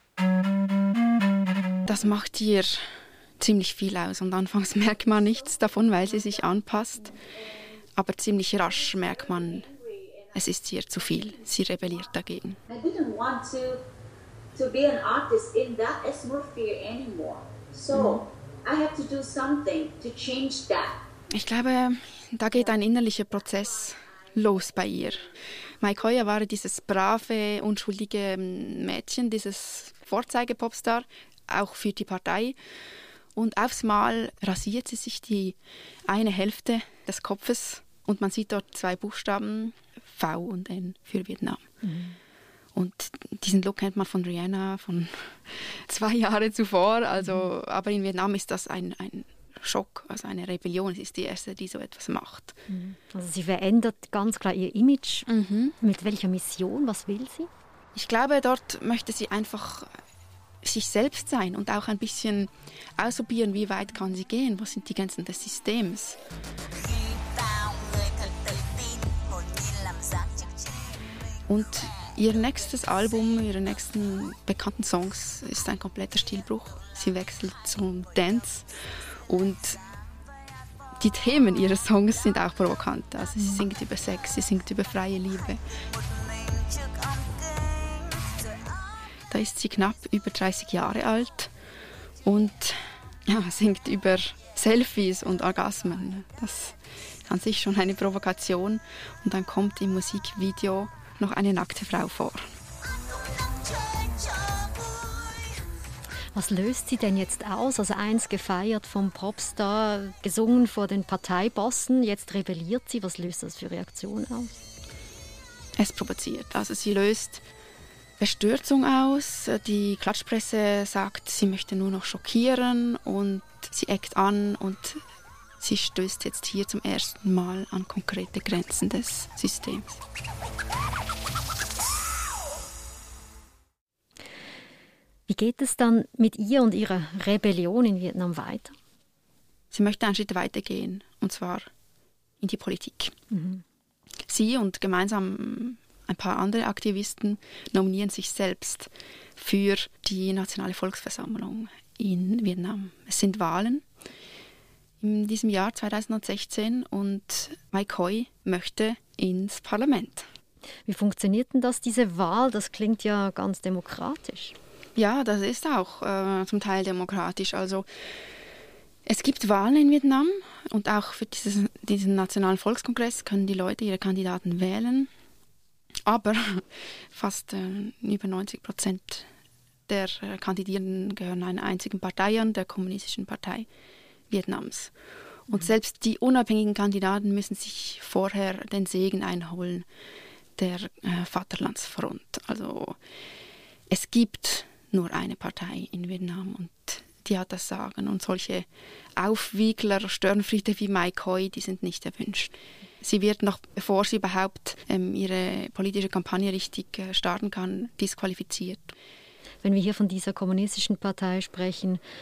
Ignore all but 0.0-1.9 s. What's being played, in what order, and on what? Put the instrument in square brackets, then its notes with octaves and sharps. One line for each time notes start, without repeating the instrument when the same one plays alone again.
[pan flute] F#3
G3
G3
A#3
G3
F#3
G3
F#3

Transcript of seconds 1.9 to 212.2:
Das macht ihr ziemlich viel aus und anfangs merkt man nichts davon, weil sie sich anpasst. Aber ziemlich rasch merkt man, es ist ihr zu viel. Sie rebelliert dagegen. I didn't want to to be an artist in that atmosphere anymore. So I had to do something to change that. Ich glaube, da geht ein innerlicher Prozess los bei ihr. Mike Hoyer war dieses brave, unschuldige Mädchen, dieses Vorzeige-Popstar, auch für die Partei. Und aufs Mal rasiert sie sich die eine Hälfte des Kopfes und man sieht dort zwei Buchstaben V und N für Vietnam. Mhm. Und diesen Look kennt man von Rihanna von zwei Jahre zuvor. Also, aber in Vietnam ist das ein, ein Schock, also eine Rebellion. Sie ist die erste, die so etwas macht. Mhm. Also sie verändert ganz klar ihr Image. Mhm. Mit welcher Mission? Was will sie? Ich glaube, dort möchte sie einfach sich selbst sein und auch ein bisschen ausprobieren, wie weit kann sie gehen, was sind die Grenzen des Systems. Und ihr nächstes Album, ihre nächsten bekannten Songs ist ein kompletter Stilbruch. Sie wechselt zum Dance und die Themen ihrer Songs sind auch provokant. Also sie singt über Sex, sie singt über freie Liebe. Da ist sie knapp über 30 Jahre alt und ja, singt über Selfies und Orgasmen. Das ist an sich schon eine Provokation. Und dann kommt im Musikvideo noch eine nackte Frau vor. Was löst sie denn jetzt aus? Also eins gefeiert vom Popstar, gesungen vor den Parteibossen, jetzt rebelliert sie. Was löst das für Reaktionen aus? Es provoziert. Also sie löst Bestürzung aus. Die Klatschpresse sagt, sie möchte nur noch schockieren und sie eckt an und sie stößt jetzt hier zum ersten Mal an konkrete Grenzen des Systems. Wie geht es dann mit ihr und ihrer Rebellion in Vietnam weiter? Sie möchte einen Schritt weiter gehen, und zwar in die Politik. Mhm. Sie und gemeinsam ein paar andere Aktivisten nominieren sich selbst für die Nationale Volksversammlung in Vietnam. Es sind Wahlen in diesem Jahr 2016 und Mike Hoi möchte ins Parlament. Wie funktioniert denn das, diese Wahl? Das klingt ja ganz demokratisch. Ja, das ist auch äh, zum Teil demokratisch. Also es gibt Wahlen in Vietnam und auch für dieses, diesen Nationalen Volkskongress können die Leute ihre Kandidaten wählen. Aber fast äh, über 90 Prozent der äh, Kandidierenden gehören einer einzigen Partei an, der Kommunistischen Partei Vietnams. Und mhm. selbst die unabhängigen Kandidaten müssen sich vorher den Segen einholen der äh, Vaterlandsfront. Also es gibt nur eine Partei in Vietnam und die hat das Sagen. Und solche Aufwiegler, Störenfriede wie Mike Hoy, die sind nicht erwünscht. Sie wird noch, bevor sie überhaupt ähm, ihre politische Kampagne richtig äh, starten kann, disqualifiziert. Wenn wir hier von dieser kommunistischen Partei sprechen,